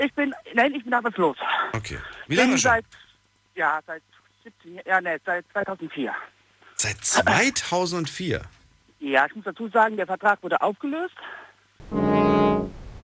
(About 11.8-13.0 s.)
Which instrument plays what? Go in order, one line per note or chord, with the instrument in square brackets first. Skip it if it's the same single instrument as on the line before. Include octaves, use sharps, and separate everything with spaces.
[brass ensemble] F#2 D3 D#3 G#3